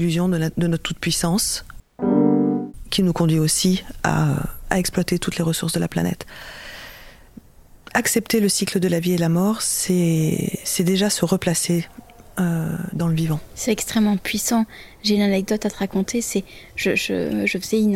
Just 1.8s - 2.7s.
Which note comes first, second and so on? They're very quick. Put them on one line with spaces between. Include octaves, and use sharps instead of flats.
B3 G3 D4 A#3 D3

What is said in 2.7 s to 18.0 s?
qui nous conduit aussi à, exploiter toutes les ressources de la planète. Accepter le cycle de la vie et la mort, c'est déjà se replacer euh, dans le vivant. C'est extrêmement puissant. J'ai une anecdote à te raconter. C'est je, faisais une